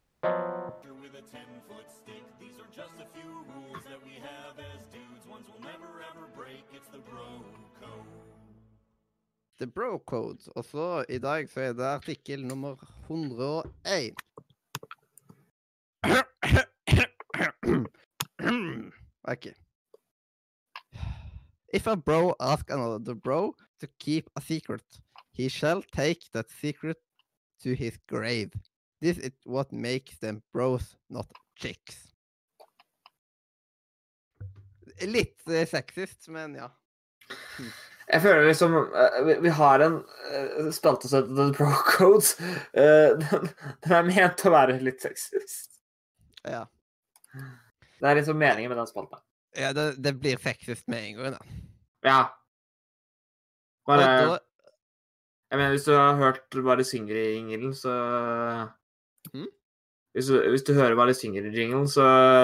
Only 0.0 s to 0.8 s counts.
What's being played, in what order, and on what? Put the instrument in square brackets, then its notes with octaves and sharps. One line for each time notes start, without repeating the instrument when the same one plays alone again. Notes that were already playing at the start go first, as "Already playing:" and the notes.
[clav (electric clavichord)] F3 F#3 B3 [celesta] C5 D#5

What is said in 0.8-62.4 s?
her with a 10 foot stick. These are just a few rules that we have as dudes, ones we'll never ever break. It's the bro code. The Bro Code. Og så i dag så er det artikkel nummer 101. OK. If a bro ask another bro to keep a secret, he shall take that secret to his grave. This is what makes them bros, not chicks. Litt uh, sexist, men ja. Jeg føler liksom uh, vi, vi har en uh, spalte som heter The Bro Codes. Uh, den, den er ment å være litt sexist. ja. Det er liksom meningen med den spalta. Ja, det, det blir sexist med en gang, da. Ja. Bare Jeg mener, hvis du har hørt bare singer-jingelen, så mm? hvis, du, hvis, du, hører bare singer-jingelen, så,